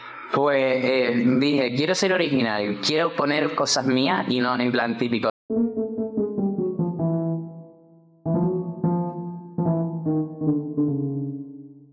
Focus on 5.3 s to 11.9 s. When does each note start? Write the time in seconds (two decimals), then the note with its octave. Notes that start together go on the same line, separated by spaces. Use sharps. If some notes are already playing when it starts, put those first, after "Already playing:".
5.50 A3
5.56 A#3
5.77 A3
5.98 A3
6.17 G#3
6.38 G3
6.58 F#3
6.79 F3
6.99 E3
8.26 E3
8.34 F3
8.43 F#3
8.84 F3
9.58 F3
9.65 E3
10.06 D#3
10.41 D#3
10.46 D3
10.77 D3
10.88 C#3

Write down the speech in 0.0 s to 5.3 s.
Pues eh, dije, quiero ser original, quiero poner cosas mías y no en plan típico